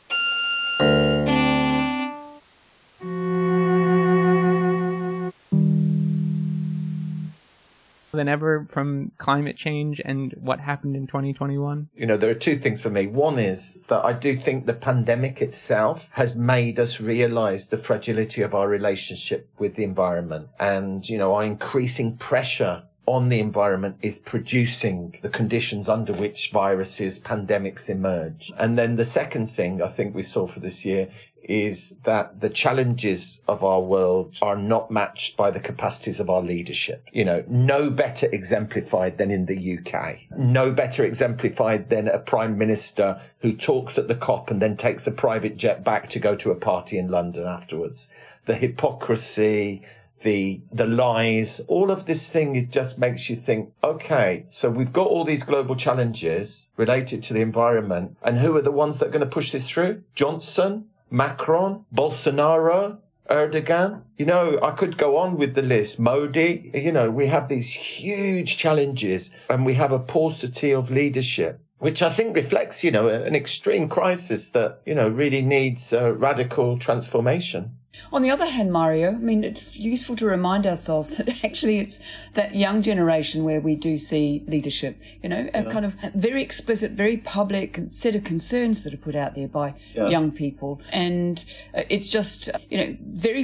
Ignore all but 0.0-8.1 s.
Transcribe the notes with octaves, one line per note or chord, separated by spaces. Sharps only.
F6
D2 A#4
C4 D4
F3 F#4
D#3 G3